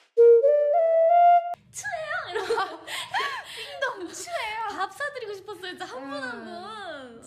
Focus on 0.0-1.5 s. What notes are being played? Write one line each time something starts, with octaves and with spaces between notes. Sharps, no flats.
A#4
C#5
D5
F5
E5
F5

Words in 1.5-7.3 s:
추해요 이러고 띵동 추해요 밥 사드리고 싶었어요 진짜 한 분 한분 네.